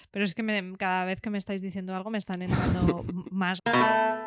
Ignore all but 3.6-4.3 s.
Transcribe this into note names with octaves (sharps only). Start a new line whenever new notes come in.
A#3
B2
A3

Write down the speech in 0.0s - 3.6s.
pero es que me- cada vez que me estáis diciendo algo me están entrando más